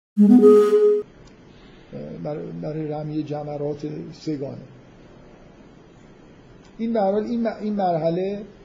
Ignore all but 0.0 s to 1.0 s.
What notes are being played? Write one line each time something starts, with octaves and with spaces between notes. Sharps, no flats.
G#3
B3
G#4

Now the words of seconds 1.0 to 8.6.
برای رمی جمرات سگانه. این در این مرحله